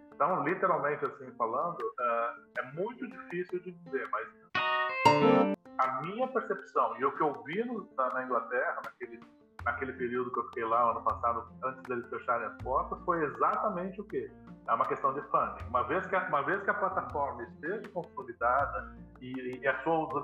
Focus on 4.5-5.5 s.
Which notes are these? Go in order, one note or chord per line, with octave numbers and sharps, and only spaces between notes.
F#4 D#5 A#5
C5
D3 A#5
G3 A#3 C4 D4 A4